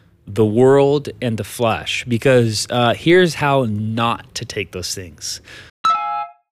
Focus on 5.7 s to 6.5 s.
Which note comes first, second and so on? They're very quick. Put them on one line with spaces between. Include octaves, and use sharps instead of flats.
E6 F5 G#5